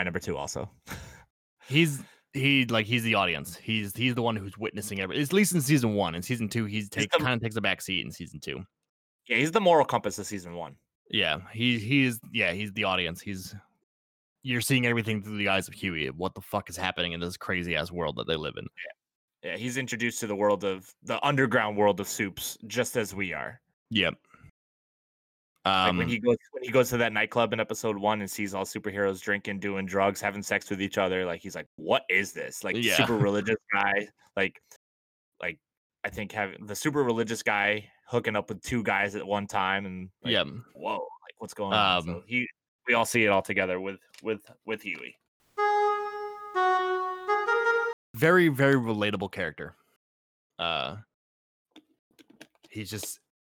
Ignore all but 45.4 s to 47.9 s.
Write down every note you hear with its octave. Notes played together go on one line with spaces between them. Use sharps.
G#4
F#4
G#4
A#4
A#4